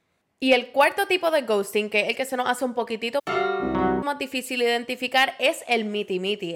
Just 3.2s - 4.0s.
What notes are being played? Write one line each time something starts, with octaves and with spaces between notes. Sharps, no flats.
G3 F#4 A4 F5
C2
F#3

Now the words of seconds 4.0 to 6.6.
más difícil identificar, es el miti miti.